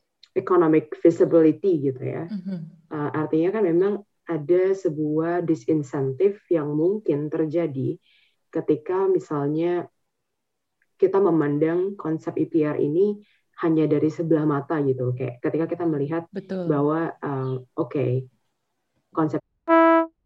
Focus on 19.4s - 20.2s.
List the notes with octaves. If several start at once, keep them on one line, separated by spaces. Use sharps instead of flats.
E4